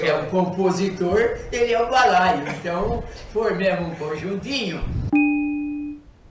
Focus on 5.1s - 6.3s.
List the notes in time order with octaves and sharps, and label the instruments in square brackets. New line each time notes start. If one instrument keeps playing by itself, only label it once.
[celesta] D4 D#7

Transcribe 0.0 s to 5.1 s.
É um compositor, ele é o balaio. Então formamos um conjuntinho